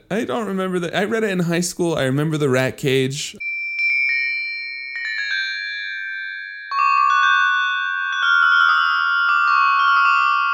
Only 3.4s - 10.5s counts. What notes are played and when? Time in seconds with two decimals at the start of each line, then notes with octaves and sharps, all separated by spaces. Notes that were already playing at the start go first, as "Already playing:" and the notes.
Already playing: D7
3.79 D7
3.90 C#7
4.09 A#6
4.96 A#6
5.05 A6
5.18 G#6
5.31 G6
6.71 C#6
6.79 D6
6.98 D6
7.10 F#6
7.23 G6
8.13 F#6
8.22 F6
8.42 E6
8.52 F6
8.60 E6
8.69 D#6
8.78 E6
9.29 D6
9.47 C#6
9.79 F6
9.88 E6
9.96 D#6
10.05 D6